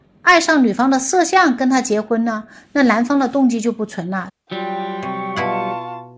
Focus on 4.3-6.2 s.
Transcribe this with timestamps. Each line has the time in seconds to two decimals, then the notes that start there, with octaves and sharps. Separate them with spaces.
4.51 F#3 G3 F4 G5
5.03 C3 C#6
5.36 B2 E4 F4 F#5 A5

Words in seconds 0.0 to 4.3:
爱上女方的色相跟他结婚呢，那男方的动机就不纯了。